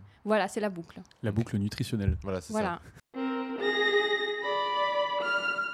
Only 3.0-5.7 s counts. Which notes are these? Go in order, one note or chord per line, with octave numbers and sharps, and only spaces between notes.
C4 A#4
G#4 A#6
D5 B5
F6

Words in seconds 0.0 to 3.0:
voilà, c'est la boucle. La boucle nutritionnelle. Voilà, c'est Voilà.